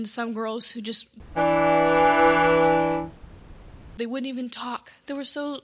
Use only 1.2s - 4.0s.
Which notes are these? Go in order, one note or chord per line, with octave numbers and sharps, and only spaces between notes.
E3 D4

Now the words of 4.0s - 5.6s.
they wouldn't even talk. They were so